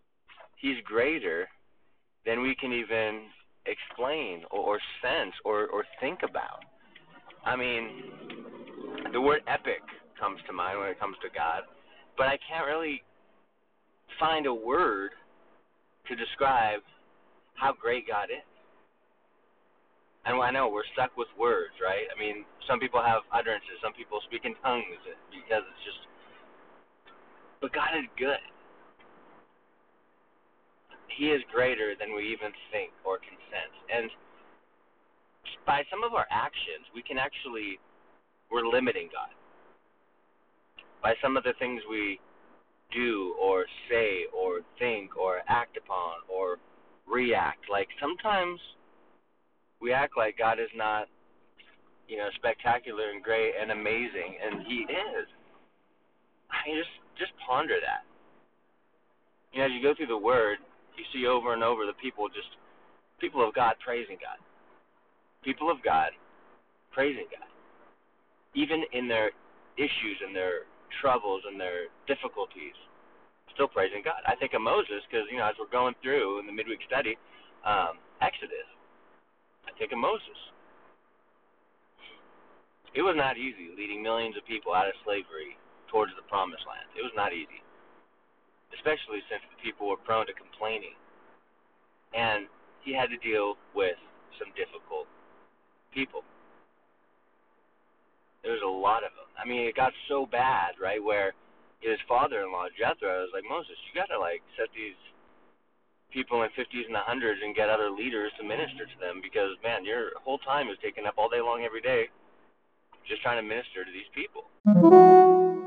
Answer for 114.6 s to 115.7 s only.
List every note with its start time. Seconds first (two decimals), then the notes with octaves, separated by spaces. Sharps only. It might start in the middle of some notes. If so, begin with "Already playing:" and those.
114.66 G#3
114.75 F3
114.83 E4
114.91 F#4